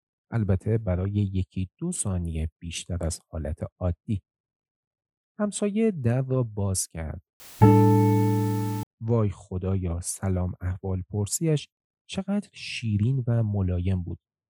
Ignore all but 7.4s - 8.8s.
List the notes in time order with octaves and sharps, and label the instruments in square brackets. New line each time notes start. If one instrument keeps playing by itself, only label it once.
[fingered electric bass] A2 G3 B3 D4 [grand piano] A4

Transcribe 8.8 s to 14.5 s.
وای خدایا سلام احوال پرسیش چقدر شیرین و ملایم بود.